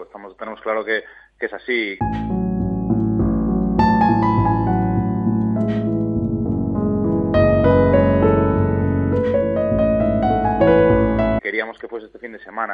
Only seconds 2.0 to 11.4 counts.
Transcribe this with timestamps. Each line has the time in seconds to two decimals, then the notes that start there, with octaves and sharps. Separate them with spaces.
2.01 A1 G#5
2.30 F#3
2.60 A1
2.90 A2
3.20 A1
3.48 F#3
3.79 A1 A5
4.01 G#5
4.09 A2
4.23 B5
4.38 A1
4.45 G#5
4.67 F#3 F#5
4.97 A1
5.26 A2
5.56 G#3 E5
5.87 E3
6.15 F#1
6.45 F#2
6.75 G#3
7.04 E3
7.34 F#1 D#5
7.63 F#2 B4
7.93 G#3 C#5
8.22 E3 A4
8.53 F#1
8.82 F#2
9.11 A3 B4
9.34 C#5
9.41 E3
9.56 D#5
9.71 A1
9.79 D#5
10.00 G#2 E5
10.23 F#5
10.30 A3
10.45 G#5
10.60 E3 C#5
10.67 B4
10.90 A1
11.19 E5